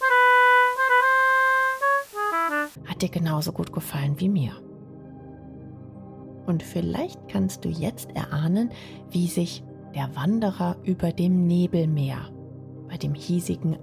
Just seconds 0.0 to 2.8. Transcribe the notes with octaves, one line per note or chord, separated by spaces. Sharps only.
C5
B4
C5
B4
C5
C#5
G#4
E4
D4